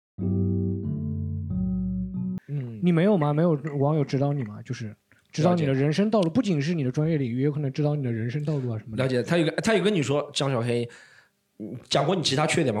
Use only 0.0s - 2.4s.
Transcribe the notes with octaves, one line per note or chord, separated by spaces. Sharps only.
G2 F#3 B3 E4 G4
F#2 D3 A3
B1 A2 F#3
B2 F#3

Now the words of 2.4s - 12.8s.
嗯，你没有吗？没有网友指导你吗？就是指导你的人生道路，不仅是你的专业领域，也有可能指导你的人生道路啊什么的。了解。他有个他有跟你说张小黑，嗯讲过你其他缺点吗？